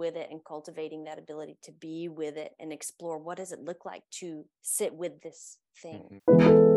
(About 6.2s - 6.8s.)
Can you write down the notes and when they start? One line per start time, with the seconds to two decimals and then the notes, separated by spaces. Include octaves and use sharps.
6.28 E3 G#3 B3 E4 B4
6.46 A4